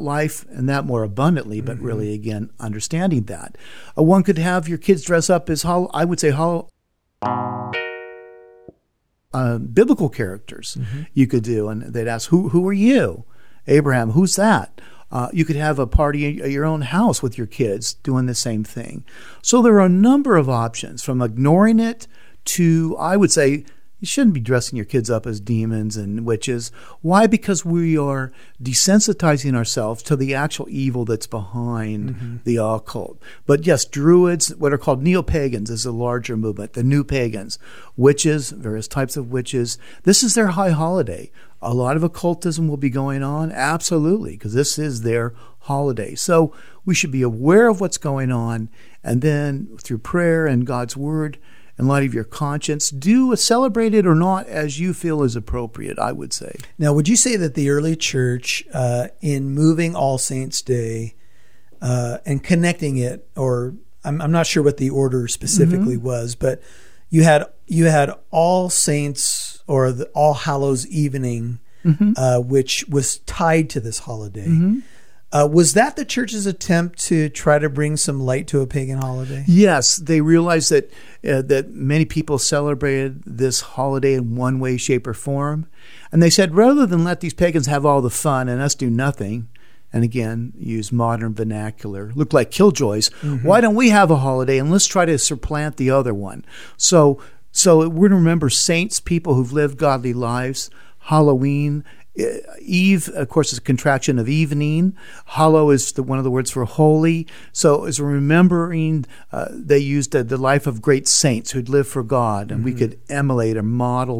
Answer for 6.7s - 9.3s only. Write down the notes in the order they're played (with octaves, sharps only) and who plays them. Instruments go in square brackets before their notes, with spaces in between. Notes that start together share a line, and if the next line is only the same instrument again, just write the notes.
[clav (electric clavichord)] G#2 B2
F#4 A#4 D#5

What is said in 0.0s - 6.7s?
life and that more abundantly. But mm-hmm. really, again, understanding that uh, one could have your kids dress up as how I would say how